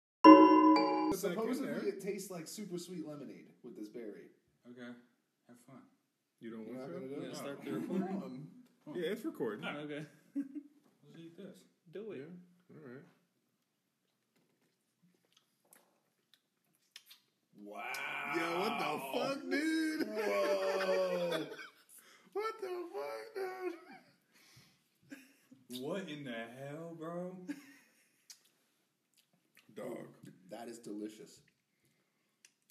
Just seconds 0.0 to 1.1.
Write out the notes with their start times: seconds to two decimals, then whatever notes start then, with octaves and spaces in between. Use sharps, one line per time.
0.24 D#4 F#4 C#5 B5
0.76 G#5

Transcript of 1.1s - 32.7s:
it back in supposedly there. it tastes like super sweet lemonade with this berry. Okay. Have fun. You don't You're want gonna do You it? gonna start oh. the Come recording? on. Yeah, it's recording. Okay, Let's this. do it. Yeah. All right. Wow. Yo, what the fuck, dude? Whoa. What the fuck, dude? What in the hell, bro? Dog. that is delicious.